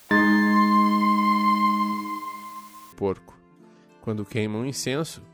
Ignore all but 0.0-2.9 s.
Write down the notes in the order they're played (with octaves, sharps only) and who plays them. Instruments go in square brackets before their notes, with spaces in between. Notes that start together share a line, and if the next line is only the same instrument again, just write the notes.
[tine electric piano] G#3 D#4 A6 [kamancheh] C6